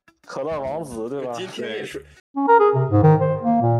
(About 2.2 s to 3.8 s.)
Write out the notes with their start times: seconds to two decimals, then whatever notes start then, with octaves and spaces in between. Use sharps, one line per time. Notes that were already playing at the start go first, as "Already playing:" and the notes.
2.36 C#4
2.48 A#4
2.60 G#4
2.75 C3
2.90 G#2
3.03 D#3
3.21 C5
3.42 A#3
3.62 A#2